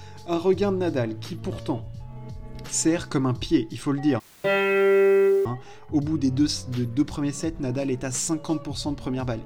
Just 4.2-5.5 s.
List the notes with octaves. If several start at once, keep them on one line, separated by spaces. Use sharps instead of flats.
G3